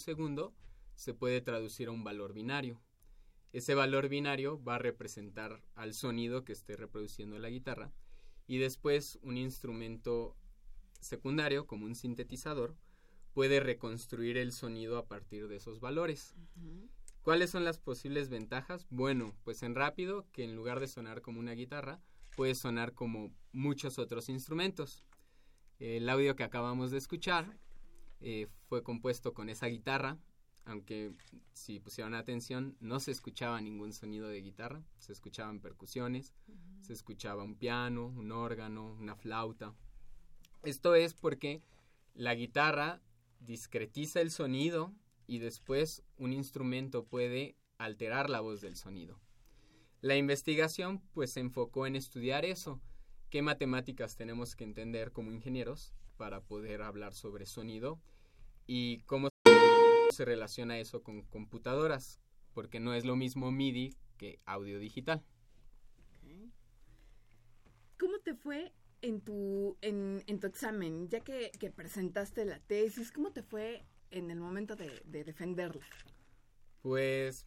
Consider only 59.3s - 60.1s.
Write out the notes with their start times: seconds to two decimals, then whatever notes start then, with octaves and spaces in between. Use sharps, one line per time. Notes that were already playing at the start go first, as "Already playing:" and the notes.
59.46 A#4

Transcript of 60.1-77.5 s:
se relaciona eso con computadoras, porque no es lo mismo MIDI que audio digital. ¿Cómo te fue en tu, en, tu examen, ya que, presentaste la tesis, cómo te fue en el momento de, de defenderla? Pues